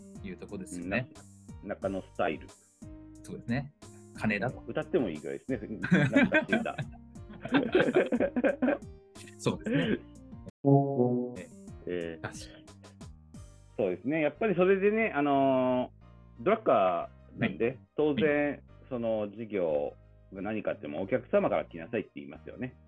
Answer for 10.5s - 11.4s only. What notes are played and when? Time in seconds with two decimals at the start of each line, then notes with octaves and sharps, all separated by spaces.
10.64 C#3
10.97 B2